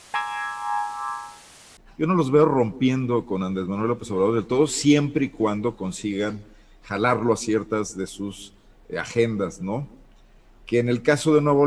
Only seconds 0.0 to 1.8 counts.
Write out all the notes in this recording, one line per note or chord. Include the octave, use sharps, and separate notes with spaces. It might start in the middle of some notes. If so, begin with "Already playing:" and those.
G#5 A#5 C6 D6 E6 G#6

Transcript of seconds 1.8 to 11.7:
Yo no los veo rompiendo con Andrés Manuel López Obrador del todo, siempre y cuando consigan jalarlo a ciertas de sus eh, agendas, ¿no? Que en el caso de Nuevo